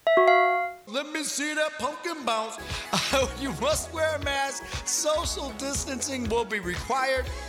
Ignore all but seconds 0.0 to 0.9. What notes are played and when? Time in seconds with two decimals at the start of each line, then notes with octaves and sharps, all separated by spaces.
0.07 E5
0.17 F#4
0.28 F5